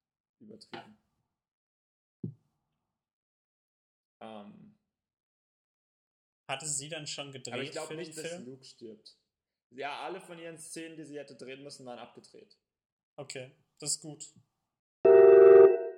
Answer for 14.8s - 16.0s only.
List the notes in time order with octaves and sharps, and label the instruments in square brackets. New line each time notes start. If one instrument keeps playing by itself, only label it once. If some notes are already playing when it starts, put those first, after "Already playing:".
[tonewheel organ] F#4 G4 A#4 E5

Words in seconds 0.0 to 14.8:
übertrieben. Ähm, Hatte sie dann schon gedreht aber ich glaube nicht, dass? Luke stirbt. Ja, alle von ihren Szenen, die sie hätte drehen müssen, waren abgedreht. Okay, das ist gut.